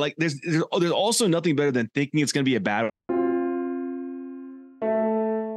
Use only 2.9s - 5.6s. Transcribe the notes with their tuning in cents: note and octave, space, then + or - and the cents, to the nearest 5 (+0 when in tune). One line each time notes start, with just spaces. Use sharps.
C4 +30 F4 +0
A3 +0 E5 +0